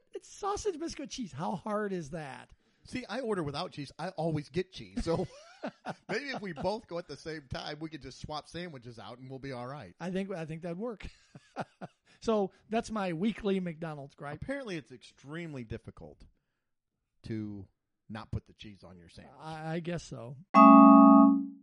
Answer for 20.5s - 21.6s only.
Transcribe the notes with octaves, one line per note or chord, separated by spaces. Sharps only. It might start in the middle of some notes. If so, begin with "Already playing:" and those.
G3 A3 C#4 E5 G#5 D#6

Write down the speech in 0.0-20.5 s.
it's sausage biscuit cheese. How hard is that? See, I order without cheese. I always get cheese. So maybe if we both go at the same time, we could just swap sandwiches out and we'll be all right. I think I think that'd work. so that's my weekly McDonald's gripe. Apparently, it's extremely difficult to not put the cheese on your sandwich. I, I guess so.